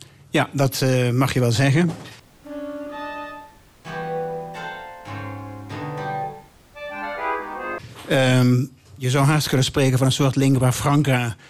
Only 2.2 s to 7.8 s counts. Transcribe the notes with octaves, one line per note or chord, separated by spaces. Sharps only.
C#4 D4
D#5 A5
E3 G3 B3 F#4 G4 B4
A4 C5 F5 F#5 A5 A#5
G#2 F#3 C#4 C5
B2 D3 D#4 A4
F#3 G3 G4
D5 A5 D6
G#3 D4 G5 A5
D5 F5 F#5 F6
E4 G4 G#4 B4
G#3 B3 D#4 F#4 G4
G2 A#2 B3 D#4 G#4 C5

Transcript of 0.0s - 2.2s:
Ja, dat eh, mag je wel zeggen.